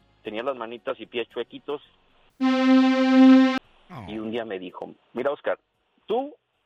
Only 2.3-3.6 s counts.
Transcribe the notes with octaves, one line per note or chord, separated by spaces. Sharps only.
C4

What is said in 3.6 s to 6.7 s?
y un día me dijo, mira Oscar, tú